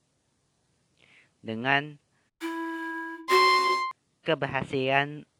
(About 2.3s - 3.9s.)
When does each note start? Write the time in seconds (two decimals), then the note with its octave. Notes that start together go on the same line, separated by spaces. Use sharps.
2.42 E4
3.30 F#4 C6